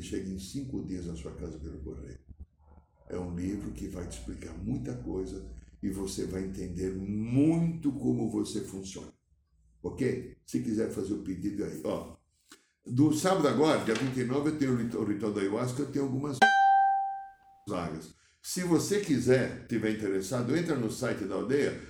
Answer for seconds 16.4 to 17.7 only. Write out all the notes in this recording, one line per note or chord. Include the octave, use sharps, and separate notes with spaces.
G5